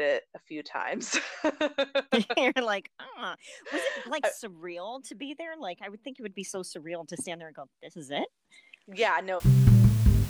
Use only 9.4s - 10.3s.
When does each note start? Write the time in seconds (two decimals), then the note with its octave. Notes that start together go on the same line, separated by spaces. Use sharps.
9.44 C3 G3
9.67 A#2 G3
9.84 A2
10.06 G1 G#2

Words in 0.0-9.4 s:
it a few times. You're like, ah, was it like surreal to be there? Like, I would think it would be so surreal to stand there and go, this is it yeah no